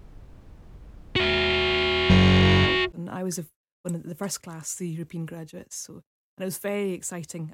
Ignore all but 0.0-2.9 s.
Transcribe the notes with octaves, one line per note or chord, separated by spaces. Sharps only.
F#4 E5
F#1 F#2 F#3